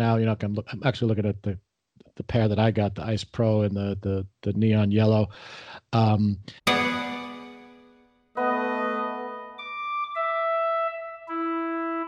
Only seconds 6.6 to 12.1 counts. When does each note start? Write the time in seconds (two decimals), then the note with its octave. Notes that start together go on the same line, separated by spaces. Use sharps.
6.67 B3 G#4 D5 F#5
8.37 A3 B3 B4 D#5
9.58 D6
10.16 E5
11.29 E4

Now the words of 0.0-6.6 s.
now. You're not going to look. I'm actually looking at the the pair that I got, the Ice Pro and the the the neon yellow. Um,